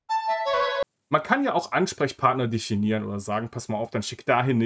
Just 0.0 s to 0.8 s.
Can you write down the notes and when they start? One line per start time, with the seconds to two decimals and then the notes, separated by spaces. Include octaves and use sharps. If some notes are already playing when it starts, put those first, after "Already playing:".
0.10 A5
0.28 E5
0.45 C#5
0.54 B4
0.60 C#5